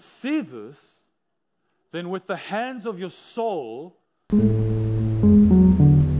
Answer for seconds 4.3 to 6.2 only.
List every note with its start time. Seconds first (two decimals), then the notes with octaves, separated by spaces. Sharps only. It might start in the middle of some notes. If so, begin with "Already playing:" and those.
4.33 G#3
4.39 A2 A3
5.23 F#2 G#3
5.31 E2
5.45 E2
5.51 F#3
5.80 D3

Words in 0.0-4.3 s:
see this, then with the hands of your soul,